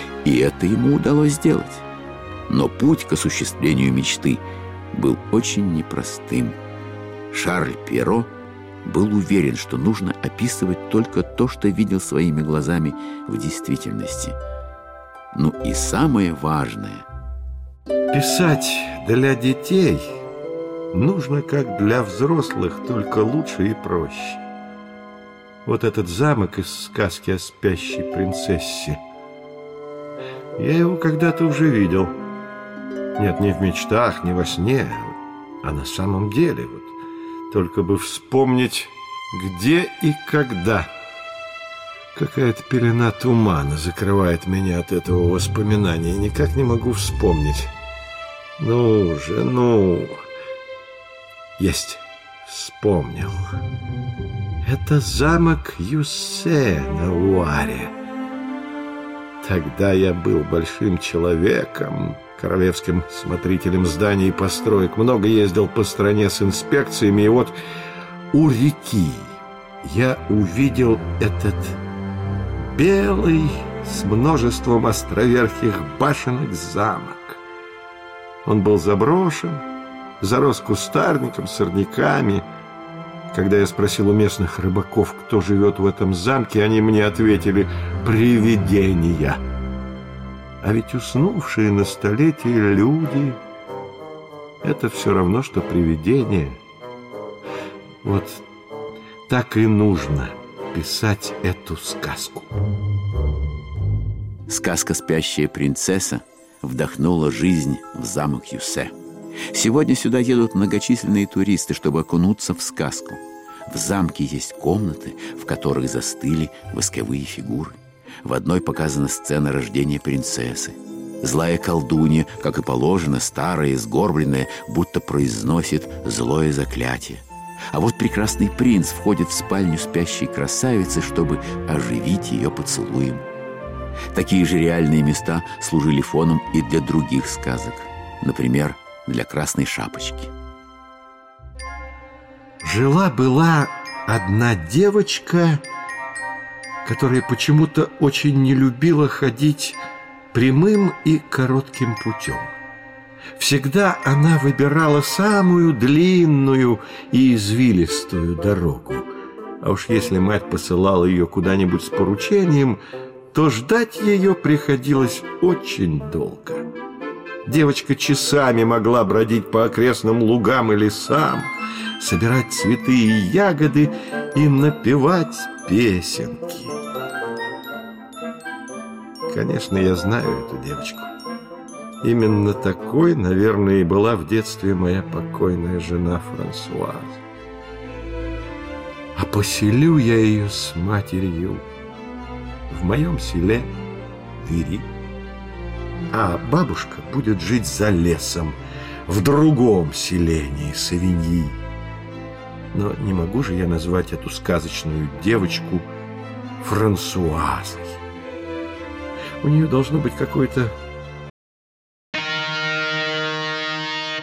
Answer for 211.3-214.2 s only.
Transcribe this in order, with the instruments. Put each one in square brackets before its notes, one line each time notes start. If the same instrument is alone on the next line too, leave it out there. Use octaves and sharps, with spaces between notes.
[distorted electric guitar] D#4 A#4